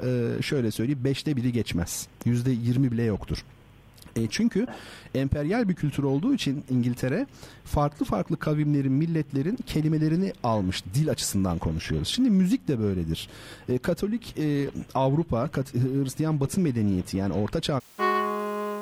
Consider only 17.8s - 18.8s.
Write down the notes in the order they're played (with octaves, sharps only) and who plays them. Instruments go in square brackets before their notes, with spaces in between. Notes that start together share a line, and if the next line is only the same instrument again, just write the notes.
[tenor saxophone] G#3 [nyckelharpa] F#4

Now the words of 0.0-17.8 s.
e, şöyle söyleyeyim beşte biri geçmez. Yüzde yirmi bile yoktur. E çünkü emperyal bir kültür olduğu için İngiltere farklı farklı kavimlerin, milletlerin kelimelerini almış. Dil açısından konuşuyoruz. Şimdi müzik de böyledir. E, Katolik e, Avrupa, Kat, Hristiyan Batı medeniyeti yani Orta Çağ